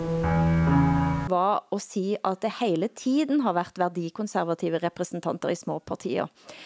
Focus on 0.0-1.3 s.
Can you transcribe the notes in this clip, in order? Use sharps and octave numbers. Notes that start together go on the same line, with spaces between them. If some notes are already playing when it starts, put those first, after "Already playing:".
Already playing: E3
E2
C#3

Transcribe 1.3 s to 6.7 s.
var at sige, at det hele tiden har været værdikonservative representanter i små partier